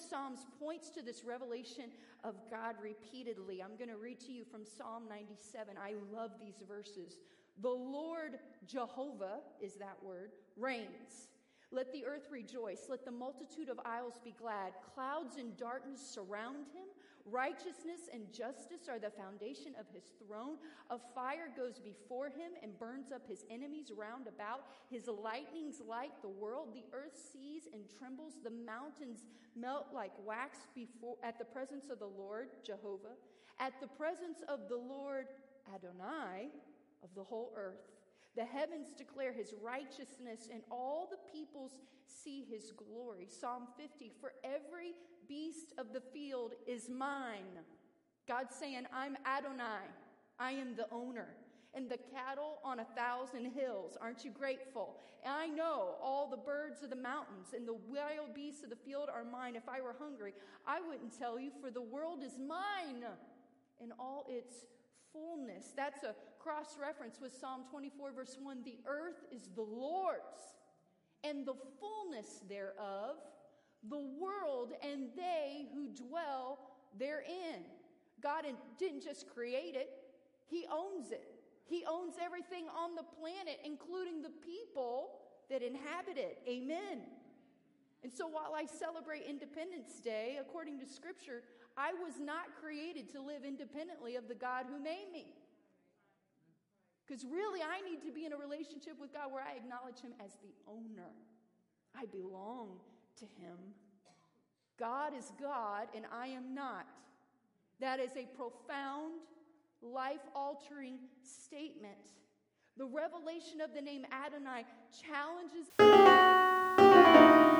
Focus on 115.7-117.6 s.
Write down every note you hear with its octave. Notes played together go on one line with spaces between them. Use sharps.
G#4
G4
F#4
G4
F#4
F4
E4
D#4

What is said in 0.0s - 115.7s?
Psalms points to this revelation of God repeatedly. I'm going to read to you from Psalm 97. I love these verses. The Lord Jehovah is that word, reigns. Let the earth rejoice. Let the multitude of isles be glad. Clouds and darkness surround him. Righteousness and justice are the foundation of his throne. A fire goes before him and burns up his enemies round about. His lightnings light the world. The earth sees and trembles. The mountains melt like wax before, at the presence of the Lord, Jehovah. At the presence of the Lord, Adonai, of the whole earth. The heavens declare his righteousness, and all the peoples see his glory. Psalm 50 For every beast of the field is mine. God's saying, I'm Adonai, I am the owner. And the cattle on a thousand hills, aren't you grateful? And I know all the birds of the mountains and the wild beasts of the field are mine. If I were hungry, I wouldn't tell you, for the world is mine and all its fullness. That's a cross reference with Psalm 24, verse 1. The earth is the Lord's, and the fullness thereof, the world and they who dwell therein. God didn't just create it, He owns it. He owns everything on the planet, including the people that inhabit it. Amen. And so while I celebrate Independence Day, according to Scripture, I was not created to live independently of the God who made me. Because really, I need to be in a relationship with God where I acknowledge Him as the owner. I belong to Him. God is God, and I am not. That is a profound, life altering statement. The revelation of the name Adonai challenges